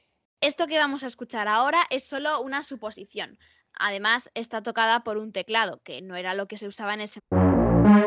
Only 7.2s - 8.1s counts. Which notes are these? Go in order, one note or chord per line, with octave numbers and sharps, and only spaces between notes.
F#2
A#1
G#3